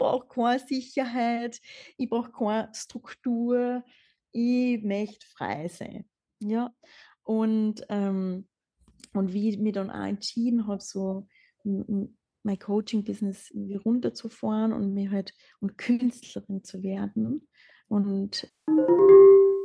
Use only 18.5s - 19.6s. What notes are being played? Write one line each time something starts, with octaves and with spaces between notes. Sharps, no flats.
D#4
C5
F4
G4
G4